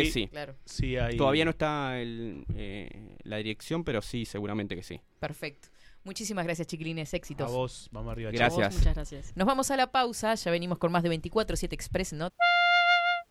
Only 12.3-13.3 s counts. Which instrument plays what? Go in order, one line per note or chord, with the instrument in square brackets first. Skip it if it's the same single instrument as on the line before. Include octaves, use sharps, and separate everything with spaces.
[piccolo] F5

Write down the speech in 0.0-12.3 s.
Sí. sí. Claro, Sí, hay... Todavía no está el, eh, la dirección, pero sí, seguramente que sí. perfecto. Muchísimas gracias, chiquilines. A Éxitos. vos, vamos arriba. Gracias. A vos, muchas gracias. Nos vamos a la pausa. Ya venimos con más de 24-7 Express. No